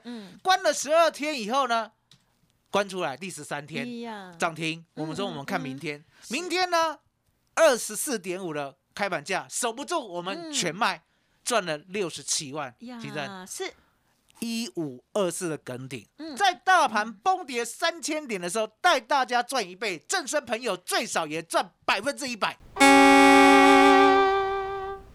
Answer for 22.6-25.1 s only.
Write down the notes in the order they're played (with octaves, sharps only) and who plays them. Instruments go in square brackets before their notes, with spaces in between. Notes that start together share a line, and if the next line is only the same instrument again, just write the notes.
[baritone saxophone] C#4 [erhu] G4